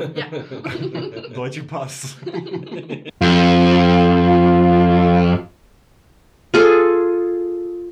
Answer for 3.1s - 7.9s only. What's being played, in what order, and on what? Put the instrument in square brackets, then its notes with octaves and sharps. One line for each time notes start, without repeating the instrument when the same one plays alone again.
[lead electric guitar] F2 [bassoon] F4
[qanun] F4 G#4 A4